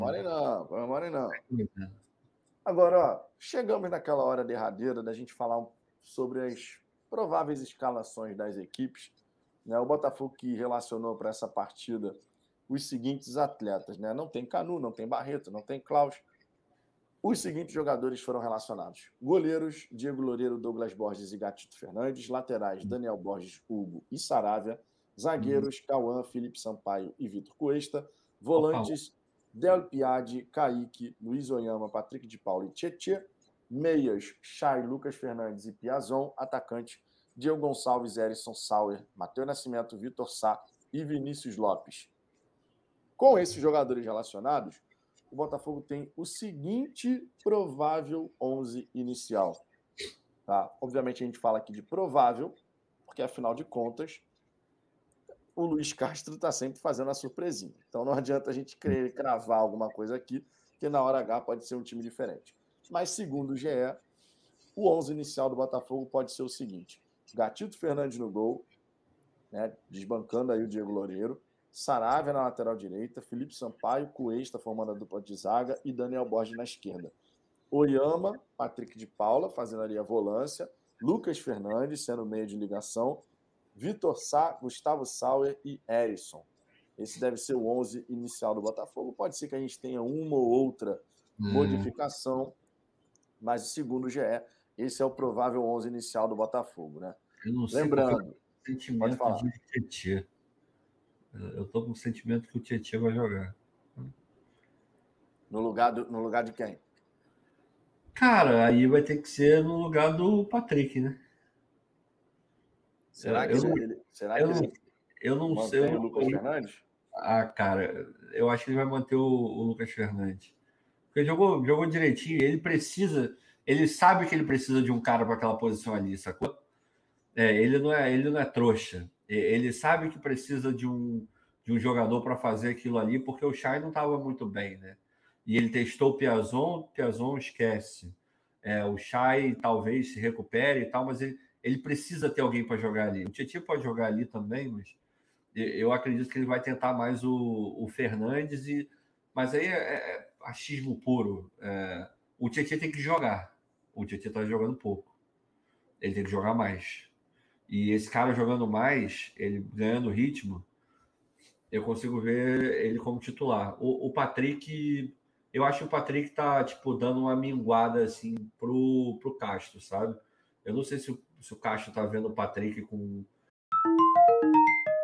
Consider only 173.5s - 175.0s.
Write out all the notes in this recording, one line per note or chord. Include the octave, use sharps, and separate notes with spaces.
E6
E4
C6
F5
A#4
D#4
A#5
C7
D#5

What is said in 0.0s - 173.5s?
Comemore não, comemore não. Tá Agora, ó, chegamos naquela hora derradeira da gente falar sobre as prováveis escalações das equipes. Né? O Botafogo que relacionou para essa partida os seguintes atletas, né? Não tem Canu, não tem Barreto, não tem Klaus, os seguintes jogadores foram relacionados: goleiros, Diego Loureiro, Douglas Borges e Gatito Fernandes, laterais, Daniel Borges, Hugo e Saravia, zagueiros, uhum. Cauã, Felipe Sampaio e Vitor Cuesta, volantes, Del Piade, Kaique, Luiz Oyama, Patrick de Paulo e Tietê, meias, Chay, Lucas Fernandes e Piazon, atacante, Diego Gonçalves, Erison Sauer, Matheus Nascimento, Vitor Sá e Vinícius Lopes. Com esses jogadores relacionados, o Botafogo tem o seguinte provável 11 inicial. Tá? Obviamente a gente fala aqui de provável, porque afinal de contas o Luiz Castro está sempre fazendo a surpresinha. Então não adianta a gente querer cravar alguma coisa aqui, que na hora H pode ser um time diferente. Mas segundo o GE, o 11 inicial do Botafogo pode ser o seguinte: Gatito Fernandes no gol, né, desbancando aí o Diego Loureiro. Saravia na lateral direita, Felipe Sampaio, Cuesta formando a dupla de zaga e Daniel Borges na esquerda. Oyama, Patrick de Paula fazendo ali a volância, Lucas Fernandes sendo meio de ligação, Vitor Sá, Gustavo Sauer e Erison. Esse deve ser o 11 inicial do Botafogo. Pode ser que a gente tenha uma ou outra hum. modificação, mas segundo o GE, esse é o provável 11 inicial do Botafogo, né? Lembrando, pode falar. De eu tô com o sentimento que o Tietchan vai jogar. No lugar, do, no lugar de quem? Cara, aí vai ter que ser no lugar do Patrick, né? Será que, eu, ele, será eu, que ele eu não sei. O Lucas Fernandes? Ah, cara, eu acho que ele vai manter o, o Lucas Fernandes. Porque jogou, jogou direitinho, ele precisa, ele sabe que ele precisa de um cara para aquela posição ali, sacou? É, ele não é, ele não é trouxa. Ele sabe que precisa de um, de um jogador para fazer aquilo ali, porque o Chay não estava muito bem, né? E ele testou o Piazon, Piazon esquece. É, o Chay talvez se recupere e tal, mas ele, ele precisa ter alguém para jogar ali. O Tietchan pode jogar ali também, mas eu acredito que ele vai tentar mais o, o Fernandes, e, mas aí é, é achismo puro. É, o Tietchan tem que jogar. O Tietchan está jogando pouco. Ele tem que jogar mais. E esse cara jogando mais, ele ganhando ritmo, eu consigo ver ele como titular. O, o Patrick, eu acho que o Patrick tá, tipo, dando uma minguada, assim, pro, pro Castro, sabe? Eu não sei se o, se o Castro tá vendo o Patrick com,